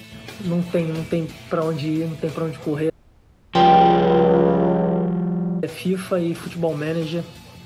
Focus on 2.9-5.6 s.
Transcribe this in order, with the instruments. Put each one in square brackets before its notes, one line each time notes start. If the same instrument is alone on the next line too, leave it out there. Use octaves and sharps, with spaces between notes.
[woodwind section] C#2 [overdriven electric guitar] F3 G3 [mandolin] G5 C6 D#6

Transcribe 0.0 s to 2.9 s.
Não tem, não tem para onde ir, não tem para onde correr.